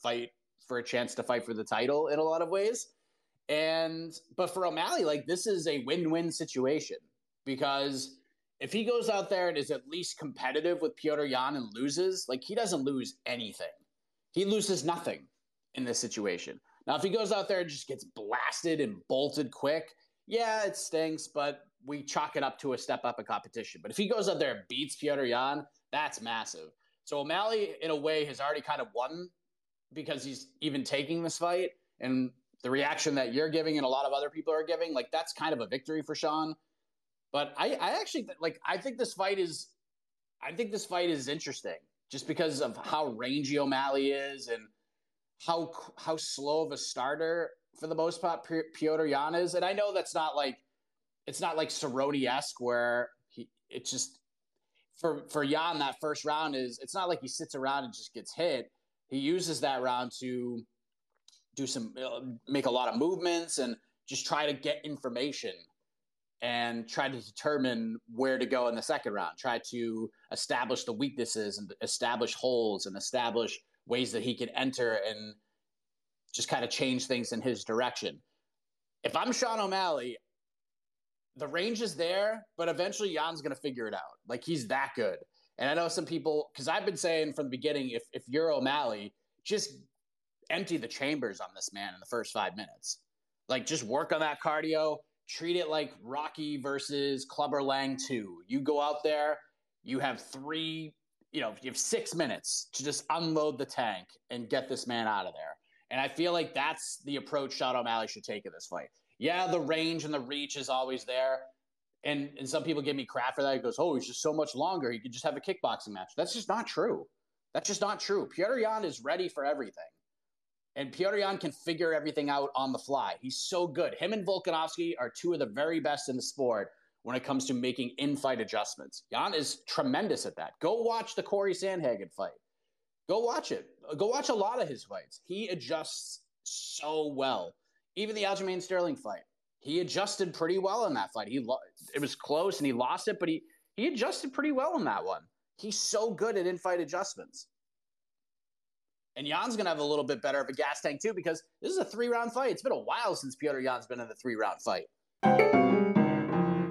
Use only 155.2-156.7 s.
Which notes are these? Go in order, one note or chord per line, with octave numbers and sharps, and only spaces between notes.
C#2 C5 F#5 G5
G#4 A4 D5 C#7
B2 G3 B3 C4 F5
G3 G#3
G#1 C#2
F#1 F2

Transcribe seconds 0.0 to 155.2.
fight for a chance to fight for the title in a lot of ways. And, but for O'Malley, like, this is a win win situation because if he goes out there and is at least competitive with Petr Yan and loses, like, he doesn't lose anything. He loses nothing in this situation. Now, if he goes out there and just gets blasted and bolted quick, yeah, it stinks, but we chalk it up to a step up in competition. But if he goes out there and beats Petr Yan, that's massive. So O'Malley, in a way, has already kind of won because he's even taking this fight. And the reaction that you're giving and a lot of other people are giving, like that's kind of a victory for Sean. But I, I actually like I think this fight is I think this fight is interesting just because of how rangy O'Malley is and how how slow of a starter for the most part Petr Yan is, and I know that's not like it's not like Cerrone esque where he it's just for for Yan that first round is it's not like he sits around and just gets hit. He uses that round to do some uh, make a lot of movements and just try to get information and try to determine where to go in the second round. Try to establish the weaknesses and establish holes and establish ways that he can enter and just kind of change things in his direction. If I'm Sean O'Malley, the range is there, but eventually Yan's going to figure it out. Like he's that good. And I know some people, because I've been saying from the beginning, if, if you're O'Malley, just empty the chambers on this man in the first five minutes. Like just work on that cardio, treat it like Rocky versus Clubber Lang 2. You go out there, you have three, you know, you have six minutes to just unload the tank and get this man out of there. And I feel like that's the approach Sean O'Malley should take in this fight. Yeah, the range and the reach is always there. And, and some people give me crap for that. He goes, oh, he's just so much longer. He could just have a kickboxing match. That's just not true. That's just not true. Petr Yan is ready for everything. And Petr Yan can figure everything out on the fly. He's so good. Him and Volkanovski are two of the very best in the sport when it comes to making in-fight adjustments. Yan is tremendous at that. Go watch the Cory Sandhagen fight. Go watch it. Go watch a lot of his fights. He adjusts so well. Even the Aljamain Sterling fight, he adjusted pretty well in that fight. He lo- it was close and he lost it, but he he adjusted pretty well in that one. He's so good at in-fight adjustments. And Yan's gonna have a little bit better of a gas tank too because this is a three-round fight. It's been a while since Piotr Yan's been in a three-round fight.